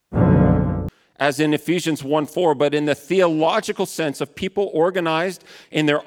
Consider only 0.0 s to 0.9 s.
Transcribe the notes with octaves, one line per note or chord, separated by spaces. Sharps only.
F#1 B1 F2 G#2 D3 F3